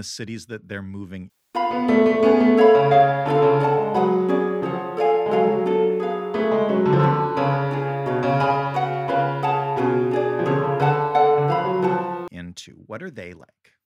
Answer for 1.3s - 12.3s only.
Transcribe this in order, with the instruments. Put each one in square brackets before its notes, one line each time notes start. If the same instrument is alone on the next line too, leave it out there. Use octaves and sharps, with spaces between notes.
[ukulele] F4 B4 F5 B5
[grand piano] B3
[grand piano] A3 [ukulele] F4 A4 D5
[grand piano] A3
[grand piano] B3 [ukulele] C#4 F4 G#4
[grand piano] A3
[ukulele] A4 C#5 F5 B5
[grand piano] C#3
[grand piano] C#3 [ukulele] G#4 C#5 F5
[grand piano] D3 [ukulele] D4 F4 A4 F5
[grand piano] C#3
[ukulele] A4 D5 F#5 A5
[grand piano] G#3
[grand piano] F#3 [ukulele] G#4 B4 F#5 B5
[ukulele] C#4 G#4 D5
[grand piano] F3 [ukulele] G#4 C#5 F#5
[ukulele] A4 D5 F5 G#5
[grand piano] G#3
[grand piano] F#3 [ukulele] A4 C#5 F5 G#5
[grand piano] F#3
[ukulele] D4 F4 A4
G#4 B4 F5
[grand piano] A3 [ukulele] F4 G#4 B4
[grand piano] G#3
[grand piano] F#3 [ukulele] C#4 F#4 B4
[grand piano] D3
F3
[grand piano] D3 [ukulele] C#4 F#4 B4
[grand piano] C#3 [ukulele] D4 G#4 B4
[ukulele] D4 F4 G#4
[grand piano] B2 [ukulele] F#4 C#5 F5
[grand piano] C#3
[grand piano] C#3 [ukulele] G#4 D5 G#5 B5
[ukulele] F#4 B4 F#5
[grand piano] C#3 [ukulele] F4 B4 F5 B5
[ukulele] G#4 C#5 F#5 A5
[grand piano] B2 [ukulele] C#4 F4 G#4
[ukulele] D4 G#4 D5
[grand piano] F3
[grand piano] D3 [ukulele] C#4 G#4 C#5
[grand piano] C#3
[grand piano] D3 [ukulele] B4 D5 F#5 A5
[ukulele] A4 D5 F#5
[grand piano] D3
[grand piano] F3 [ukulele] B4 F5 B5
[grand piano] F#3
[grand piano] F3 [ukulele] B4 F#5 A5